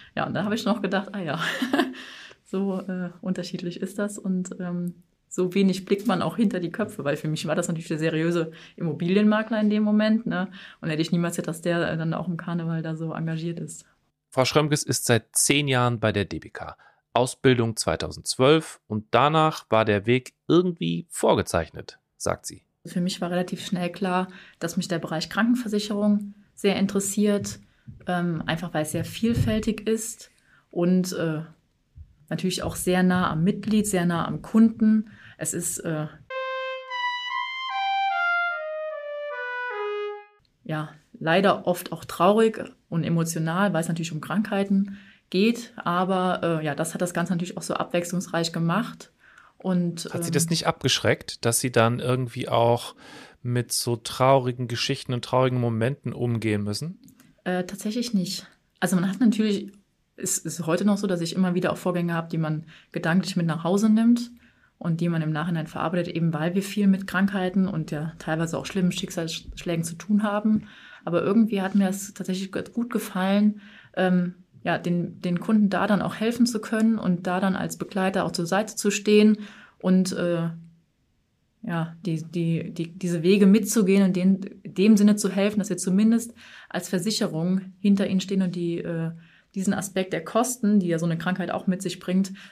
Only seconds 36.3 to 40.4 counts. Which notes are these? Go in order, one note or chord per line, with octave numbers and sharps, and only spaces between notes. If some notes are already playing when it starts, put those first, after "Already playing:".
Already playing: C5
B5
C6
G5
F5
D#5
D5
B4
G#4